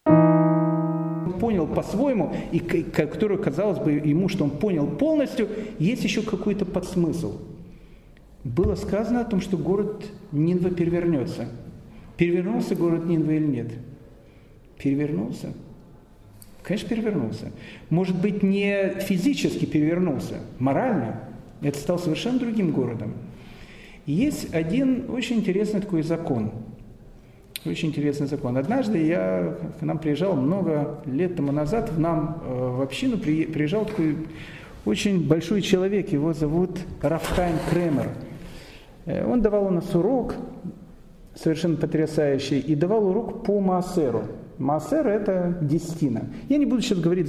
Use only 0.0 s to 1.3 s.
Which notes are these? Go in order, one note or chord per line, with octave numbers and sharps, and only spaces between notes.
E3 D#4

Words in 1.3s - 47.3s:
он понял по-своему, и которую казалось бы ему, что он понял полностью, есть еще какой-то подсмысл. Было сказано о том, что город Нинва перевернется– Перевернулся город Нинва или нет? Перевернулся. Конечно, перевернулся. Может быть, не физически перевернулся, морально. Это стал совершенно другим городом. есть один очень интересный такой закон. Очень интересный закон. Однажды я к нам приезжал много лет тому назад, в нам э, в общину приезжал такой очень большой человек, его зовут Рафхайм Кремер. Э, он давал у нас урок, совершенно потрясающий, и давал урок по Маасеру. Маасер– это десятина. Я не буду сейчас говорить